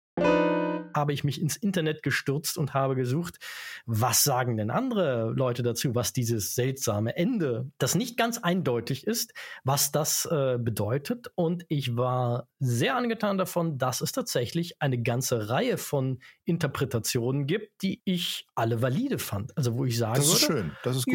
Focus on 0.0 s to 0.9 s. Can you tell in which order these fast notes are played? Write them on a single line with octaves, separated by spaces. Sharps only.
F3 D4 B4 D#4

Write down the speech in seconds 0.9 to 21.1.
habe ich mich ins Internet gestürzt und habe gesucht, was sagen denn andere Leute dazu, was dieses seltsame Ende, das nicht ganz eindeutig ist, was das äh, bedeutet. Und ich war sehr angetan davon, dass es tatsächlich eine ganze Reihe von Interpretationen gibt, die ich alle valide fand. Also wo ich sagen das ist würde, schön, das ist gut.